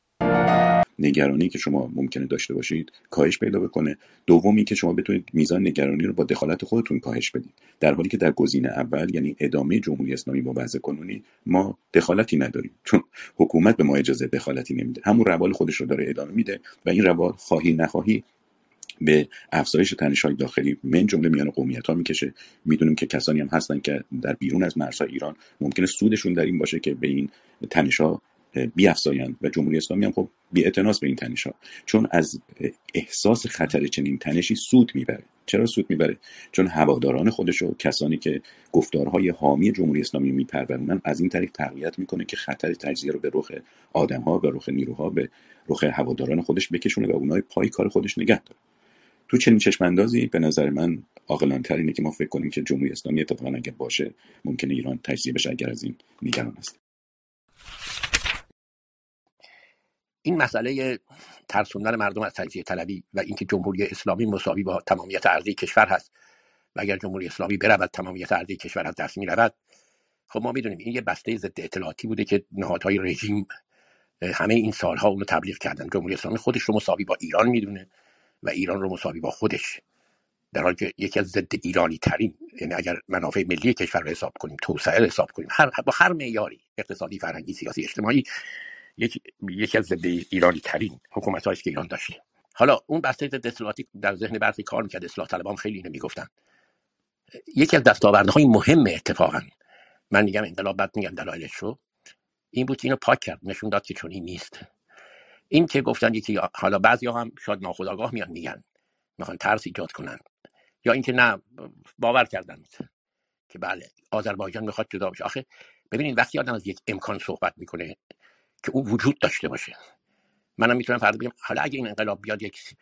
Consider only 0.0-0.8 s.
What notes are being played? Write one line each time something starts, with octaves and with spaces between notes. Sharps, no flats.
F3 A#3 D4 F5
F#5
D#5 F5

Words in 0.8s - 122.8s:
نگرانی که شما ممکنه داشته باشید کاهش پیدا بکنه. دومی که شما بتونید میزان نگرانی رو با دخالت خودتون کاهش بدید. در حالی که در گزینه اول یعنی ادامه جمهوری اسلامی با وضع کنونی ما دخالتی نداریم. چون حکومت به ما اجازه دخالتی نمیده. همون روال خودش رو داره ادامه میده و این روال خواهی نخواهی به افزایش تنش های داخلی من جمله میان قومیت ها می‌کشه. می‌دونیم که کسانی هم هستن که در بیرون از مرزهای ایران ممکنه سودشون در این باشه که به این تنش ها بیافزایند و جمهوری اسلامی هم خب بی به این تنش ها چون از احساس خطر چنین تنشی سود می‌بره. چرا سود می‌بره؟ چون هواداران خودش و کسانی که گفتارهای حامی جمهوری اسلامی میپرورونن از این طریق تقویت می‌کنه که خطر تجزیه رو به رخ آدمها به رخ نیروها به رخ هواداران خودش بکشونه و اونای پای کار خودش نگه داره. تو چنین چشم اندازی به نظر من عاقلانتر اینه که ما فکر کنیم که جمهوری اسلامی اتفاقا اگر باشه ممکنه ایران تجزیه بشه اگر از این نگران است. این مسئله ترسوندن مردم از تجزیه طلبی و اینکه جمهوری اسلامی مساوی با تمامیت ارضی کشور هست و اگر جمهوری اسلامی برود تمامیت ارضی کشور از دست می‌رود خب ما می‌دونیم این یه بسته ضد اطلاعاتی بوده که نهادهای رژیم همه این سالها اونو تبلیغ کردن. جمهوری اسلامی خودش رو مساوی با ایران می‌دونه و ایران رو مساوی با خودش. در حالی که یکی از ضد ایرانی ترین یعنی اگر منافع ملی کشور رو حساب کنیم توسعه حساب کنیم هر با هر معیاری اقتصادی فرهنگی سیاسی اجتماعی یکی یکی از ضد ایرانی ترین حکومت که ایران داشته. حالا اون بسته ضد در ذهن برخی کار می‌کرد. اصلاح طلبان خیلی اینو می‌گفتن. یکی از دستاوردهای مهم اتفاقا من میگم انقلاب بعد میگم دلایلش رو این بود اینو پاک کرد. نشون داد که چون این نیست. این که گفتن یکی حالا بعضی هم شاید ناخداگاه میان میگن. می‌خوان ترس ایجاد کنن. یا اینکه نه باور کردن که بله آذربایجان می‌خواد جدا بشه. آخه ببینید وقتی آدم از یک امکان صحبت می‌کنه که اون وجود داشته باشه. منم می‌تونم فرض بگم حالا اگه این انقلاب بیاد یک